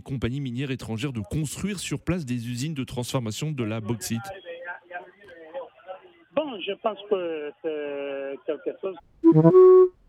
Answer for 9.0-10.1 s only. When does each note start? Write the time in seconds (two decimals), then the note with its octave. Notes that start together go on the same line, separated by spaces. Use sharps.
9.24 E4
9.33 D#3
9.43 E3
9.52 F#4